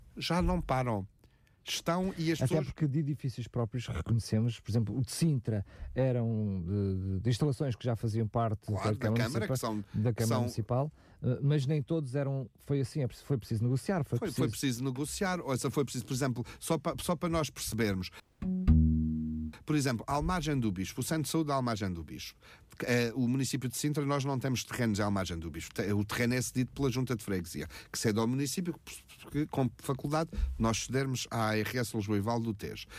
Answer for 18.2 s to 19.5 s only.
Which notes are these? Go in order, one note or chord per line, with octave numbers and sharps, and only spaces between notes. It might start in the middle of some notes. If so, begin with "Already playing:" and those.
F#3
D#2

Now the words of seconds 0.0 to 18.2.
já não param estão e as Até pessoas... porque de edifícios próprios reconhecemos, por exemplo, o de Sintra eram de, de instalações que já faziam parte claro, da, Câmara, Câmara, Municipal, são, da Câmara são... Municipal, eh, mas nem todos eram, foi assim, é foi preciso negociar. Foi, foi, preciso... foi preciso negociar, ou seja, foi preciso, por exemplo, só para, só para nós percebermos,